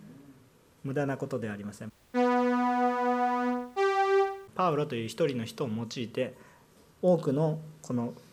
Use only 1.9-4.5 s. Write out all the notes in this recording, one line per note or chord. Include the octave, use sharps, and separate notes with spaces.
B3
G4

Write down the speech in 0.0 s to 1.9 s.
無駄なことではありません。